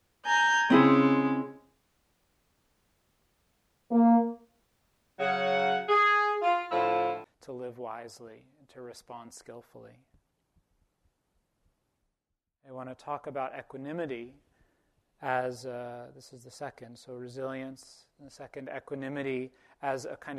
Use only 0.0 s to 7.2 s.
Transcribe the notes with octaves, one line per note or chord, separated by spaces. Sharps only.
G#5 A#5 G6
C#3 G#3 C4 E4 G#4
A#3
C#3 F#3 F#5
G#4
F4
A2 D3 F3 E4 F4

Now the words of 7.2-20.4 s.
to live wisely and to respond skillfully. I want to talk about equanimity as uh, this is the second, so resilience, and the second, equanimity as a kind